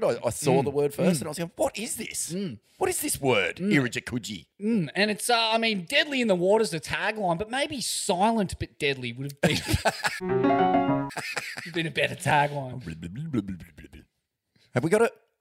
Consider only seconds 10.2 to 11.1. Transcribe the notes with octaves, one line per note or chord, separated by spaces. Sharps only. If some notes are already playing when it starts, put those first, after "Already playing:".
Already playing: F#3
C3
C#4
F5
F#3 F#5
C#4 F5
C#3 D#5